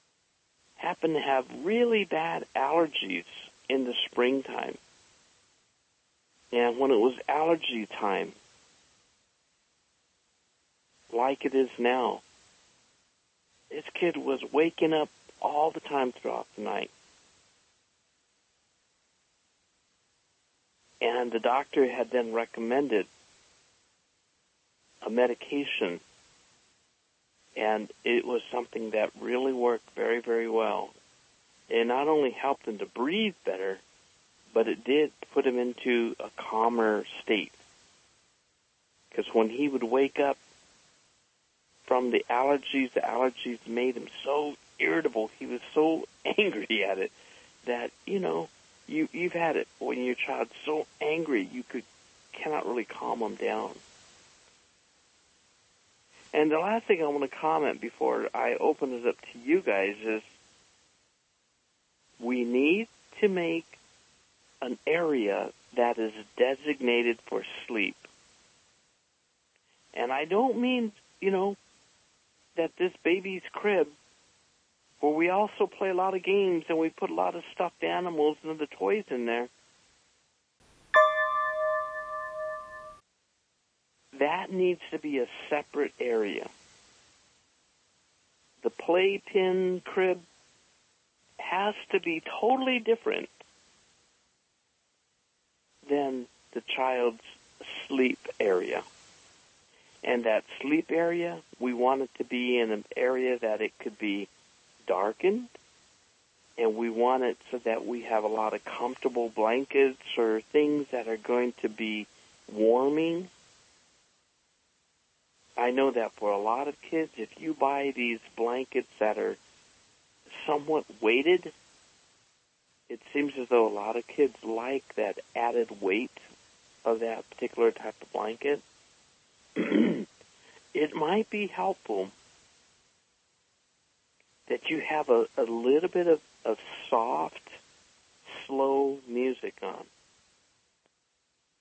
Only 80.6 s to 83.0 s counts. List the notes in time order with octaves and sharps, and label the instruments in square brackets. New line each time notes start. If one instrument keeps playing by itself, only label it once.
[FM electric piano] D#5 C6 D6 A6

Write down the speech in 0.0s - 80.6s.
happened to have really bad allergies in the springtime. And when it was allergy time, like it is now, this kid was waking up all the time throughout the night. And the doctor had then recommended a medication and it was something that really worked very, very well. It not only helped him to breathe better, but it did put him into a calmer state. Because when he would wake up from the allergies, the allergies made him so irritable. He was so angry at it that, you know, you, you've had it when your child's so angry you could, cannot really calm them down. And the last thing I want to comment before I open it up to you guys is we need to make an area that is designated for sleep. And I don't mean, you know, that this baby's crib, where we also play a lot of games and we put a lot of stuffed animals and the toys in there,